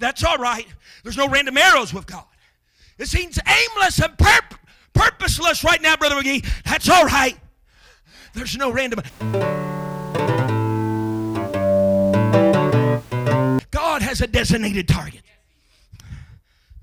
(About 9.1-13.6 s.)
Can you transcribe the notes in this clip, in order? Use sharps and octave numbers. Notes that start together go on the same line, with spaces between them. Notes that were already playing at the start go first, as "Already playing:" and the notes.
A2
G3
D3 F#3
E3
D3 F#3
C3 E3
C3
A2
G2
G2
A2
E3 G3
D3 F#3
B2 D3
B2
D3
C3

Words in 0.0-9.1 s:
That's all right. There's no random arrows with God. It seems aimless and pur- purposeless right now, Brother McGee. That's all right. There's no random.